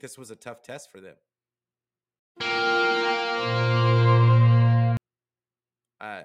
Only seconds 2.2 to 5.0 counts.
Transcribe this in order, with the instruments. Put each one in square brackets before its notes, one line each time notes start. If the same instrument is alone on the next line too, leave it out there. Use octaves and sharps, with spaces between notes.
[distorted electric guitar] A#3 [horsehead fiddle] F4 G5
[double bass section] A#2 [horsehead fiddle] C5